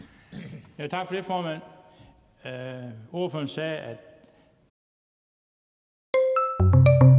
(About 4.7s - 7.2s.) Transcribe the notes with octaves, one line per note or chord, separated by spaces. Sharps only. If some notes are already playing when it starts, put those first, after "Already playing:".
C5
E6
F#2
C3
D5
C3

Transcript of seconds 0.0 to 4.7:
Ja, tak for det, formand. Øh, ordføreren sagde, at